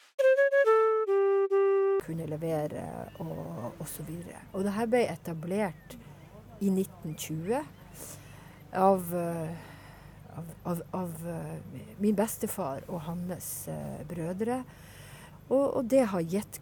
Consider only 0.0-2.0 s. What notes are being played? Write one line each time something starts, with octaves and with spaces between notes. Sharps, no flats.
C#5
C5
C#5
C#5
A4
G4
G4